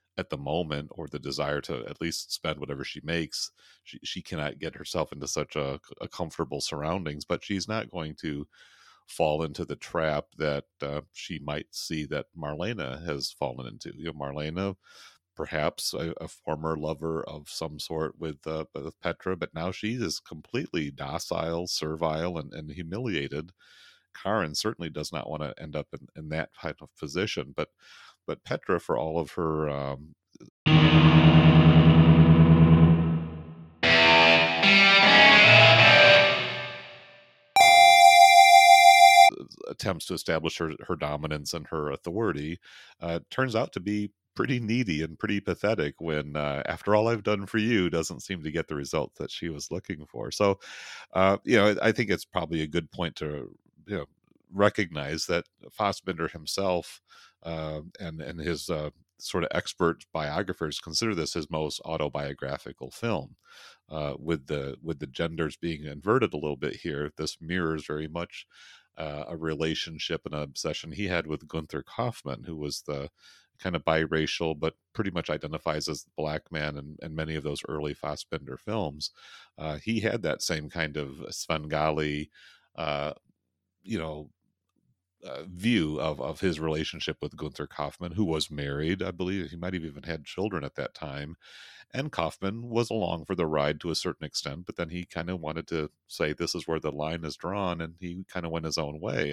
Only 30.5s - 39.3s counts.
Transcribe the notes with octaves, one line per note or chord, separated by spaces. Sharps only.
E2 D#3
E2
G3
G#2 C#4
G#3
A#2 E4
B2 G3
F5 G5